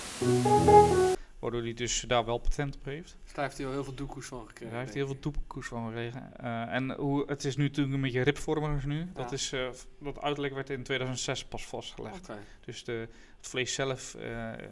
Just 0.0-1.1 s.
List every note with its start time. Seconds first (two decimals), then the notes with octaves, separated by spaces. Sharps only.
0.21 B2 F#4
0.45 G#4
0.56 E2
0.68 G#4
0.91 F#4